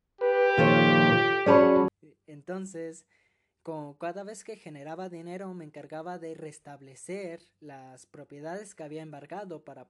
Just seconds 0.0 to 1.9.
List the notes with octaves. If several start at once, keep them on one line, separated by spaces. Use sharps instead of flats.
G4 B4
A#2 D#3 F3 F4 A4 C#5
F#3 C#4 G#4 C#5 D5 A5 B5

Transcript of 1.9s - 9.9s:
Entonces, cada vez que generaba dinero me encargaba de restablecer las propiedades que había embargado para